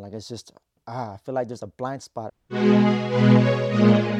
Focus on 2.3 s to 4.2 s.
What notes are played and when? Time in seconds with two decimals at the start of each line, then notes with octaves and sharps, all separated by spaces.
2.49 B2 G#3 F#4
2.79 G#4
3.08 B2 G#3 B4
3.38 C#5
3.68 A#2 G#3 D#5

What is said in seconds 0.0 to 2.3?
Like it's just ah, I feel like there's a blind spot.